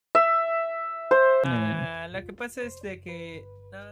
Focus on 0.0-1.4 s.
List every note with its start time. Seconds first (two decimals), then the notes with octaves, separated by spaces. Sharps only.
0.15 E5
1.11 C5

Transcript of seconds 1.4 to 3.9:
no. Ah, lo que pasa es de que. No,